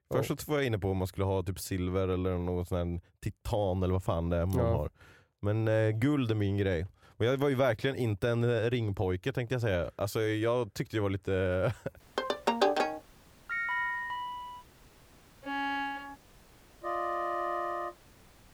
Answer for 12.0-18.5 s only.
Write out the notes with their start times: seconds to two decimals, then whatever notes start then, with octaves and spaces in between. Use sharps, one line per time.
12.18 C5
12.30 D5
12.47 A#3 A#5
12.61 D3 G4 G#4
12.76 D#3 C#4
13.50 F6 A#6 C#7
13.69 B5 A#6
14.10 B5
15.44 C#4
16.84 F4 D5 D#5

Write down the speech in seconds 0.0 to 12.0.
Ja. Först så var jag inne på om man skulle ha typ silver eller någon sån titan eller vad fan det är man Ja. har. Men eh, guld är min grej. Och jag var ju verkligen inte en eh, ringpojke tänkte jag säga. Alltså, jag tyckte det var lite